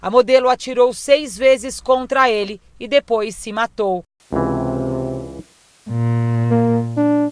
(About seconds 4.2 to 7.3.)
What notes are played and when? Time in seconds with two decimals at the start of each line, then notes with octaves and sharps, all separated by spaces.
4.33 C#2 C3 E3
5.90 A#2
6.51 A#3
6.97 D4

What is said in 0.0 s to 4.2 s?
A modelo atirou seis vezes contra ele e depois se matou.